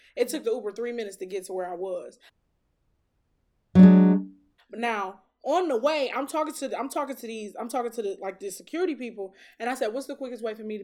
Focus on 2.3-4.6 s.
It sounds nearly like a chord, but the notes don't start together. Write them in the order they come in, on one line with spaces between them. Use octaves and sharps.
F#3 D4 G#3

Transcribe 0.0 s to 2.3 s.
It took the Uber three minutes to get to where I was.